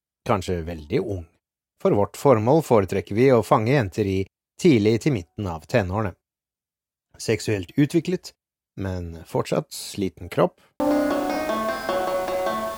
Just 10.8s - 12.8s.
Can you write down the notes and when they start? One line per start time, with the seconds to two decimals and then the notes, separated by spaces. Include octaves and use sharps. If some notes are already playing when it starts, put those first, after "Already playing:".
Already playing: C4 D4
10.91 G#3
11.10 F#3
11.30 D#4
11.49 A3
11.69 C4
11.89 F#3
12.07 F#3
12.28 F#3
12.46 A3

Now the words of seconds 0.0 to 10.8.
kanskje veldig ung. For vårt formål foretrekker vi å fange jenter i tidlig til midten av tenårene. Seksuelt utviklet, men fortsatt sliten kropp,